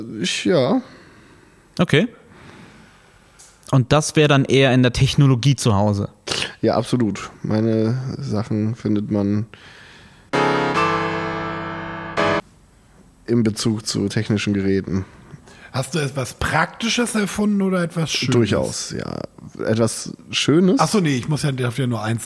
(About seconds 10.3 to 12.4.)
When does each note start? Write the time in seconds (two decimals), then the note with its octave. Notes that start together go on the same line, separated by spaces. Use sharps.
10.33 C#3 F3 B3 D#4 G#4 A4
10.74 G1 E3 A4 C6 D6 E7
12.17 G1 G#2 E3 E4 G#4 D5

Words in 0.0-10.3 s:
Ich, ja. Okay. Und das wäre dann eher in der Technologie zu Hause. Ja, absolut. Meine Sachen findet man